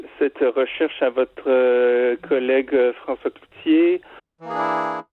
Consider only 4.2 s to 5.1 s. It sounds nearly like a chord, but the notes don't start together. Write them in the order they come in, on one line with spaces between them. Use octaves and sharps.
E3 A#3 G#4 D4 E4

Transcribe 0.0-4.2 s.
recherche à votre euh, collègue François Cloutier.